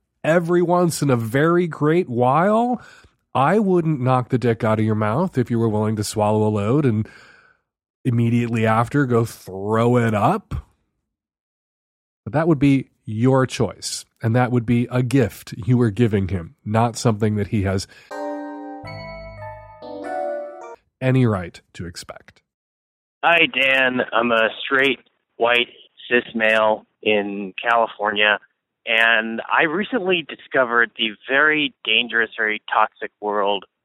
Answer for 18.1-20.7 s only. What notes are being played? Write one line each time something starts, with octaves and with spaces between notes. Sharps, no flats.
D4 G#4 C5 G5 A#5
G#1 E5 B5 C#7
D#5 A5
B3 D4 D#4
F4 F#4 D5 E5 F#5
A#4 D6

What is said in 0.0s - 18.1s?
every once in a very great while, I wouldn't knock the dick out of your mouth if you were willing to swallow a load and immediately after go throw it up. But that would be your choice. And that would be a gift you were giving him, not something that he has